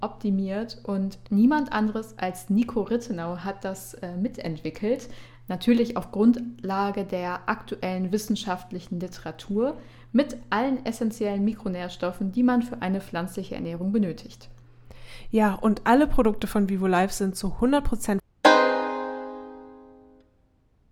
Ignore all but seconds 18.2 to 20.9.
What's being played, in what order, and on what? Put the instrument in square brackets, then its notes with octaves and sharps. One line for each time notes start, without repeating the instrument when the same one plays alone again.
[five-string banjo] C4 D#4 G#4 B4 C5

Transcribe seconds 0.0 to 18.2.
optimiert und niemand anderes als Nico Rittenau hat das äh, mitentwickelt. Natürlich auf Grundlage der aktuellen wissenschaftlichen Literatur mit allen essentiellen Mikronährstoffen, die man für eine pflanzliche Ernährung benötigt. Ja, und alle Produkte von Vivo Life sind zu 100%